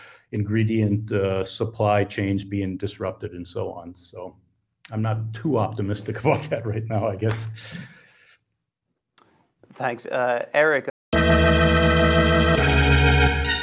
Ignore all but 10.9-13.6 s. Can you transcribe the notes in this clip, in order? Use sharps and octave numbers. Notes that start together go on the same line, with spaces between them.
D#2 E3 A3 D#5 E5 G6
D2 C#3 A#4 F#5 G#5 G6
A#5 F#6 A#6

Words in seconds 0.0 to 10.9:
ingredient uh, supply chains being disrupted, and so on. So, I'm not too optimistic about that right now. I guess. Thanks, uh, Eric.